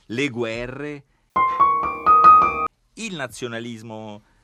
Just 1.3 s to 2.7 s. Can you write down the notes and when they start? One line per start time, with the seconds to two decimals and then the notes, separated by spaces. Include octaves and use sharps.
1.36 C6
1.60 C#6
1.83 D6
2.06 D#6
2.24 D#6
2.42 D6